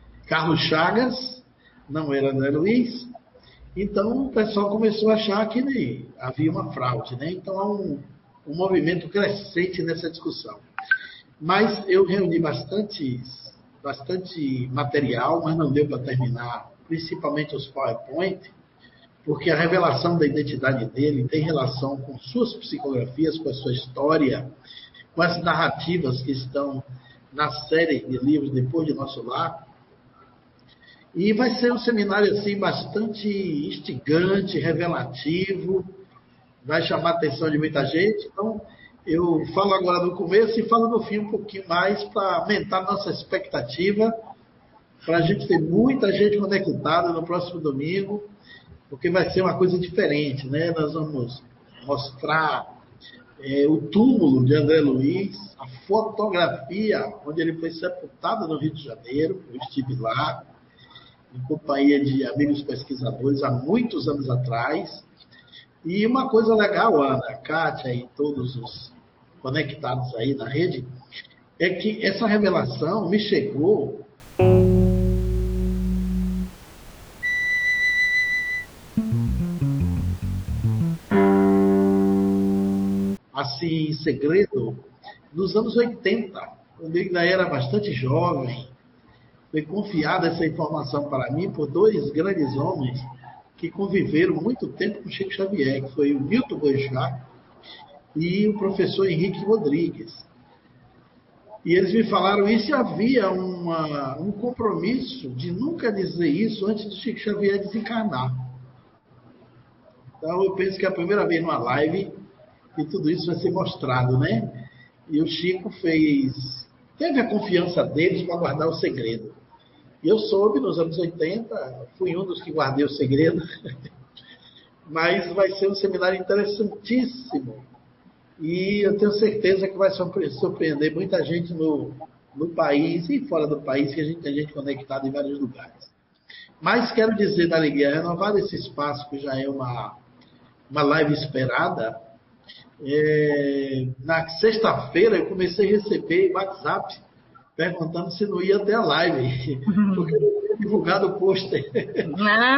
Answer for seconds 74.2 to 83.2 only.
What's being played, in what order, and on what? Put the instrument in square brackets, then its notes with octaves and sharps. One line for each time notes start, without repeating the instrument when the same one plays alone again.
[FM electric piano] A1 F#3
[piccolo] B6
[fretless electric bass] A3
A#2
B1
F3
C#3
F2
F1
F#1
D1
A2
E3
[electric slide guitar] G2 G3